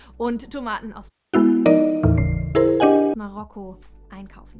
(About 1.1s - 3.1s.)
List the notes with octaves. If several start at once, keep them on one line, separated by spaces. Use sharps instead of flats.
G#3 B3 E4 F#4
F3 D#4 A#4 D5 D#5
D#2 A2 E3
G1 C#3 C7
E4 G#4 A#4 C5
D4 G4 D#5 F#5 G#5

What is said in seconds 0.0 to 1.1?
und Tomaten aus